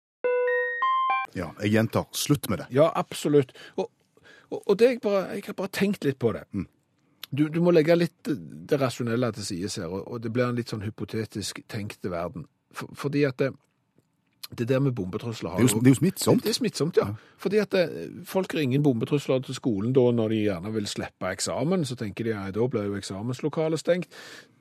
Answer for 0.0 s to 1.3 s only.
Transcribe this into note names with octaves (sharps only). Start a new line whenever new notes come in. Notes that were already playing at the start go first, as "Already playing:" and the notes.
B4
A#6
C6
G5